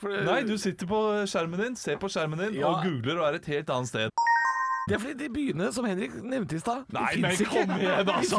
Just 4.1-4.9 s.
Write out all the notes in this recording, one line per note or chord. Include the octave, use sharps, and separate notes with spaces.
A#5
A#6
G6
C6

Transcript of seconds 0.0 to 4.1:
For det, Nei, du sitter på skjermen din, ser på skjermen din Ja. og googler og er et helt annet sted.